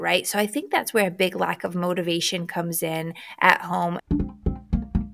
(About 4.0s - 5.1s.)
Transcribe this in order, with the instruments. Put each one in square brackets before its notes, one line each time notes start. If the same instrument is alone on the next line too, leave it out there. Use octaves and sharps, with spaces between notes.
[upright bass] D4
C4
C4
A#3
A#3